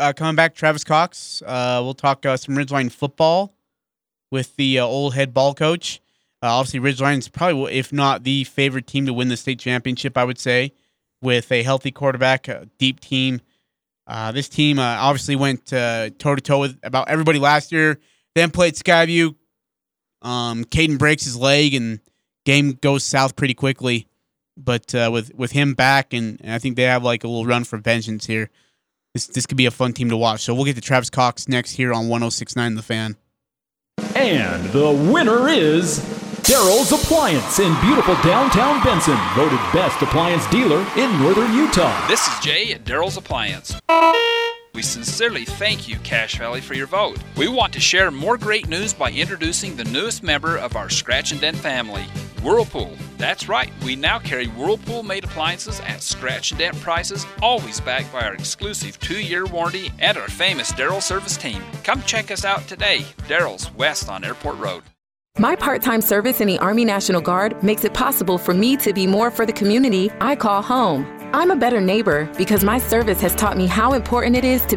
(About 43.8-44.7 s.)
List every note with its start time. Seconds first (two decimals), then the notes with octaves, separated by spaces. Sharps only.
43.89 E4
44.01 E4
44.13 A#4